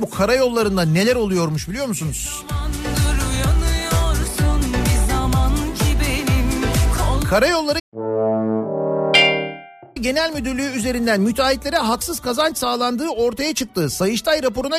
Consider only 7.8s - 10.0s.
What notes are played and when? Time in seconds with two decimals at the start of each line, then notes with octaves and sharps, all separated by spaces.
7.96 A2
8.63 D#3 G3 C#4
9.14 F5 G5